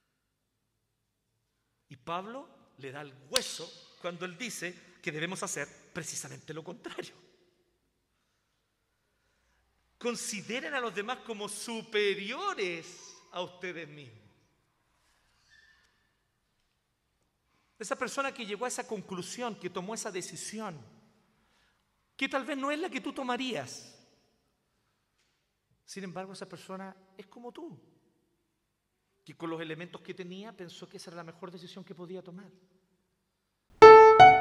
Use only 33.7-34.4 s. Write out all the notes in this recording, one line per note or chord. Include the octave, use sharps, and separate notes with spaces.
A4
F#5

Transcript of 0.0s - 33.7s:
Y Pablo le da el hueso cuando él dice que debemos hacer precisamente lo contrario. Consideren a los demás como superiores a ustedes mismos. Esa persona que llegó a esa conclusión, que tomó esa decisión, que tal vez no es la que tú tomarías, sin embargo, esa persona es como tú, que con los elementos que tenía pensó que esa era la mejor decisión que podía tomar.